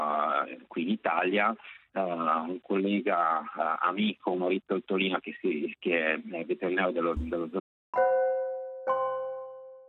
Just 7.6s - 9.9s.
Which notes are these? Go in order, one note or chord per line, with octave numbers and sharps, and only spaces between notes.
C5 F#5 B5
C5 G5 C6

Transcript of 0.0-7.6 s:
eh, qui in Italia. Eh, un collega eh, amico, Maurizio Ottolina, che, si- che è veterinario dello, dello zoo